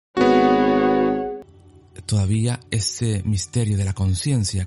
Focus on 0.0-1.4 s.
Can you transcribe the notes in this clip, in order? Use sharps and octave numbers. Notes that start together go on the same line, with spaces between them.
G#1 B3 F#4 G#4 C#5 F#5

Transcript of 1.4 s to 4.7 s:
todavía ese misterio de la conciencia